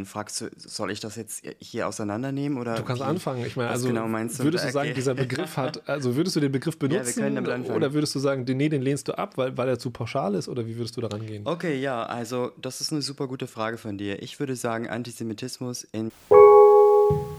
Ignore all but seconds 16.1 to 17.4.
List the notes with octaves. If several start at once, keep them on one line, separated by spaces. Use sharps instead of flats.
G#4 B4 G#5 C#6